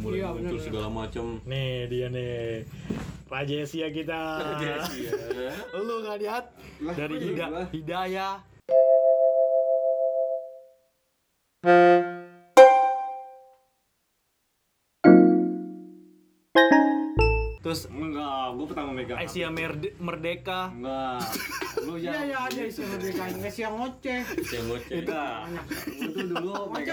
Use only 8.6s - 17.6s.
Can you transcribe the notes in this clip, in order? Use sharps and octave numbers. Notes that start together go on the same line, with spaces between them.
C5 E5
F3
C5 G5
F#3 A#3 C4 D#4 F4 F5
E4 C5 G#5 G6 A#6
C#4 D#4 G#5 A#5
A1 A4 E7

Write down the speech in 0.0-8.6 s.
mulai Iya, muncul bener, segala macam. nih dia nih. Raja Asia kita. Lu nggak lihat? Lah, dari Hida? Hidayah